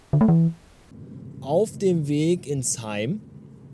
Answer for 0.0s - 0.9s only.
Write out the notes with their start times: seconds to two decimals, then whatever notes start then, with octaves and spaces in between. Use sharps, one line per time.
0.13 D3
0.21 A3
0.28 E3